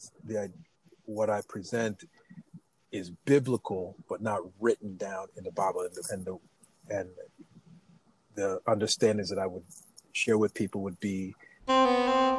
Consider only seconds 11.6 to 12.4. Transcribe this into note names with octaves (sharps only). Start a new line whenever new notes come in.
C4
B3
C4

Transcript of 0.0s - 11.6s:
the what I present is biblical but not written down in the Bible and the, and the and the understandings that I would share with people would be